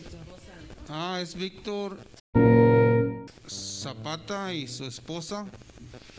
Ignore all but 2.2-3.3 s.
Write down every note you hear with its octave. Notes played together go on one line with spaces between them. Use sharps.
F#1 A#2 A#4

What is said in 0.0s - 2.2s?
Ah, es Víctor